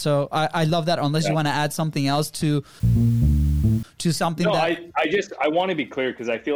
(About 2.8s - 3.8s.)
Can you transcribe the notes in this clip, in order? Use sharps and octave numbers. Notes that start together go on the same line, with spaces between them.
A#1
A#2
D2
A2